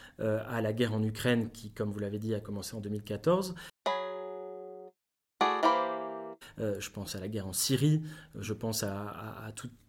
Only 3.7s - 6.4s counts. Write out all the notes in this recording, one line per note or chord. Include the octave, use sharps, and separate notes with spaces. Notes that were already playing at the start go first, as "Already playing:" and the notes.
F#3 G#4 B5
A3 E4 F#4 G#4 D5
E3 A#3 G4 C5 B5